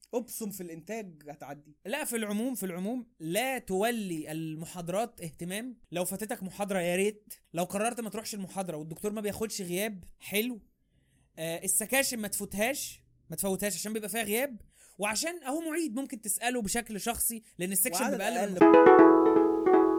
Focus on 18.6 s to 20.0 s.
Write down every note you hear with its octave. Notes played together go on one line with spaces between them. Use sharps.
E4 G#4
G#4 B4
F#4 A4
E4 G#4
A4
E4 G#4
F#4
E4 G#4